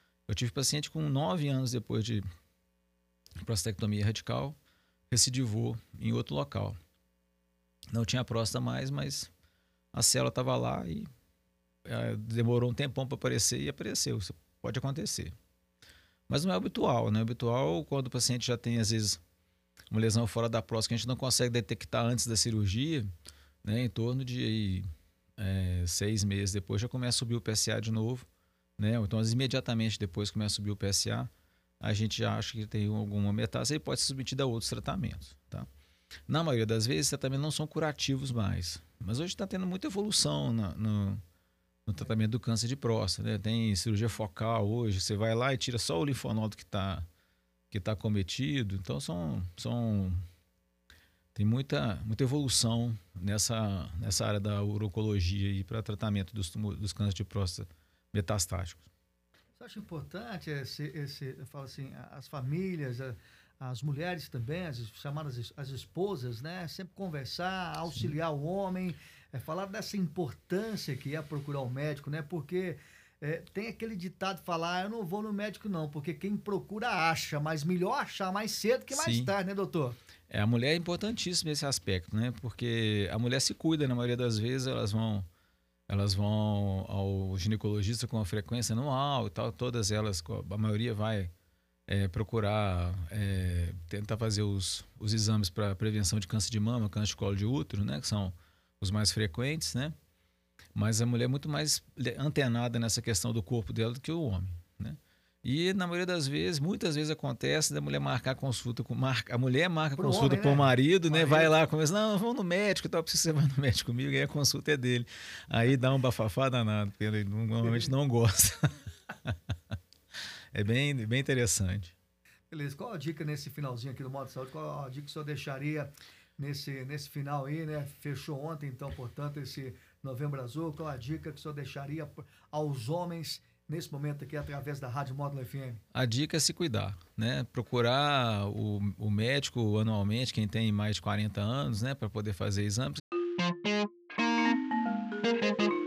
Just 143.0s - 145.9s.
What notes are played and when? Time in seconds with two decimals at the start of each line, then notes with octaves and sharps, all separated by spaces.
143.12 F4
143.39 F3
143.65 G#3
144.18 A#3 D#4
144.38 D#4
144.45 C4
144.71 A#3
144.86 G#3
145.12 G#4
145.24 A#3 A#4
145.42 G#3 C5
145.59 G#3 F4
145.71 D#4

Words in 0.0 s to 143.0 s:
Eu tive paciente com nove anos depois de prostatectomia radical, recidivou em outro local. Não tinha próstata mais, mas a célula estava lá e demorou um tempão para aparecer e apareceu. Isso pode acontecer. Mas não é habitual, né? É habitual quando o paciente já tem, às vezes, uma lesão fora da próstata que a gente não consegue detectar antes da cirurgia, né? Em torno de aí, é, seis meses depois já começa a subir o PSA de novo, né? Então, imediatamente depois começa a subir o PSA, a gente já acha que tem alguma metástase e pode ser submetido a outros tratamentos, tá? Na maioria das vezes, tratamentos não são curativos mais, mas hoje está tendo muita evolução na, no, no, tratamento do câncer de próstata, né? Tem cirurgia focal hoje, você vai lá e tira só o linfonodo que está que tá cometido, então são, são tem muita, muita evolução nessa, nessa área da urologia para tratamento dos, dos cânceres de próstata metastáticos. Você acha importante esse, esse eu falo assim, as famílias, as mulheres também, as chamadas as esposas, né? Sempre conversar, auxiliar Sim. o homem, é, falar dessa importância que é procurar o um médico, né? Porque é, tem aquele ditado falar, ah, eu não vou no médico não, porque quem procura acha, mas melhor achar mais cedo que mais Sim. tarde, né, doutor? É, a mulher é importantíssima nesse aspecto, né? Porque a mulher se cuida, na maioria das vezes elas vão elas vão ao ginecologista com uma frequência anual e tal, todas elas, a maioria vai é, procurar é, tentar fazer os, os exames para prevenção de câncer de mama, câncer de colo de útero, né, que são os mais frequentes, né? Mas a mulher é muito mais antenada nessa questão do corpo dela do que o homem, né? E na maioria das vezes, muitas vezes acontece da mulher marcar consulta com marca, a mulher marca Pro consulta com o né? marido, né? Vai lá, começa, não, vamos no médico, tal, preciso você vai no médico comigo, e a consulta é dele. Aí dá um bafafá danado, porque ele normalmente não gosta. é bem, bem interessante. Beleza, qual a dica nesse finalzinho aqui do modo de saúde? Qual a dica que o senhor deixaria nesse, nesse final aí, né? Fechou ontem, então, portanto, esse Novembro Azul. Qual a dica que o senhor deixaria aos homens nesse momento aqui através da Rádio Módulo FM? A dica é se cuidar, né? Procurar o, o médico anualmente, quem tem mais de 40 anos, né? Para poder fazer exames.